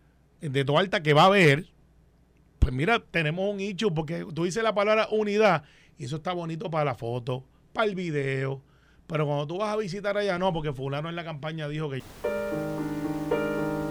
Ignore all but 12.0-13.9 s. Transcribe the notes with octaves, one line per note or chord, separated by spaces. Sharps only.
G#3 A#4 D5
D#3
D4
D#3
G#3 A#4 D5
D#3